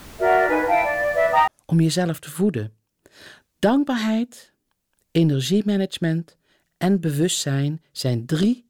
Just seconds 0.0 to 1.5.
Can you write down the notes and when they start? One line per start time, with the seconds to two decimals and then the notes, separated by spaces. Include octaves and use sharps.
0.19 F#4 A#4 D5 E5
0.48 D#4 B4 G#5
0.67 E4 F5 G5 A5
0.84 D5
1.13 B4 D5 E5
1.33 G5 A#5 D#6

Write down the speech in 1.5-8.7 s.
om jezelf te voeden. Dankbaarheid, energiemanagement en bewustzijn zijn drie